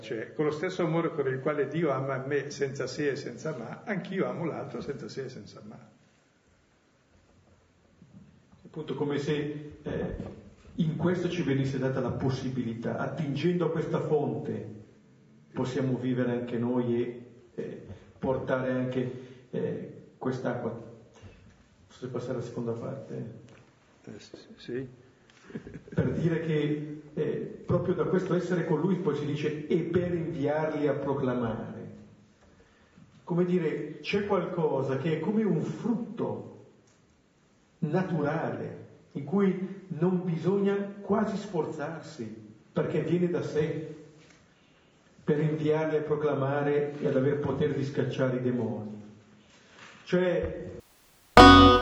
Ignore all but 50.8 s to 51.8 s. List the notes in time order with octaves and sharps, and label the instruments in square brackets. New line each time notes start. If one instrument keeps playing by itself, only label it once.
[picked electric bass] F1 C#4 [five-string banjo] B3 F#4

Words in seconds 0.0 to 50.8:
cioè con lo stesso amore con il quale Dio ama me senza se e senza ma, anch'io amo l'altro senza se e senza ma. Appunto come se eh, in questo ci venisse data la possibilità, attingendo a questa fonte, possiamo vivere anche noi e eh, portare anche eh, quest'acqua. Posso passare alla seconda parte? Eh, sì. Per dire che eh, proprio da questo essere con lui poi si dice e per inviarli a proclamare. Come dire, c'è qualcosa che è come un frutto naturale in cui non bisogna quasi sforzarsi perché viene da sé per inviarli a proclamare e ad aver potere di scacciare i demoni. Cioè,